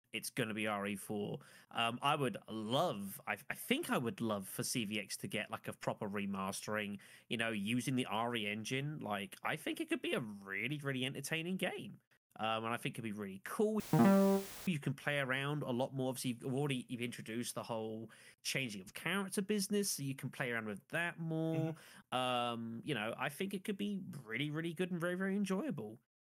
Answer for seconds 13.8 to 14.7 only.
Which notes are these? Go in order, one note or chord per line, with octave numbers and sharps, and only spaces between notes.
D#3
A#2
G3